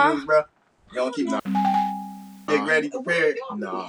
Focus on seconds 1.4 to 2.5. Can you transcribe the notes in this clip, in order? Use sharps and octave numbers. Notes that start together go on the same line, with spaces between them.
G3 C4
G#5
G5
G#5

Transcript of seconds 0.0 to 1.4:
keep nudes, bro. You don't keep Nah.